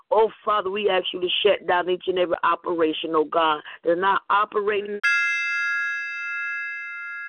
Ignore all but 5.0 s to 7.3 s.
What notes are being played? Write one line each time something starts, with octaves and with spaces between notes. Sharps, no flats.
F6 G#6 C7 E7